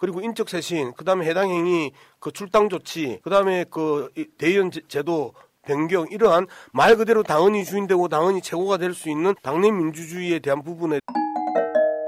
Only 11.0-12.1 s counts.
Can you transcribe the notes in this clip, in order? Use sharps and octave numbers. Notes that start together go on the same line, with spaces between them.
A#5
D#4 G#5
F#5
F#5
A#4 C#5 E5
D#5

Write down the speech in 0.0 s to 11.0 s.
그리고 인적 쇄신 그다음에 해당 행위 그 출당 조치 그다음에 그이 대의원 제- 제도 변경 이러한 말 그대로 당헌이 주인되고 당헌이 최고가 될 수 있는 당내 민주주의에 대한 부분에